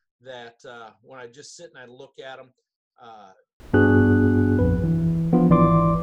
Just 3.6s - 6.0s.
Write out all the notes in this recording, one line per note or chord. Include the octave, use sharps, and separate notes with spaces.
G2 B3 D4 F#4 G#4 F#6
A#1 F2 B4
E3
F3 B3 D4 F4
G#1 E3 D5 C6 D6